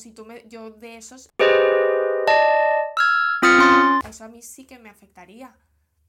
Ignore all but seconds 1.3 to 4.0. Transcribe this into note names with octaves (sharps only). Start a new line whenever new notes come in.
G4 G#4 B4 C5 D#5
D5 D#5 A5
E6 F6 G#6
C4 F4 D#6 F6 A6 C#7
C#4 C6 A6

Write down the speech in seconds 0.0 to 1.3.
si tú me, yo de esos,